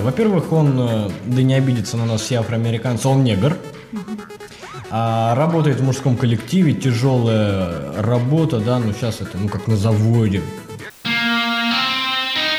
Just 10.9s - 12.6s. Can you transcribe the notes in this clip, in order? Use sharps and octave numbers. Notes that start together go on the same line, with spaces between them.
A#3
C4
D#4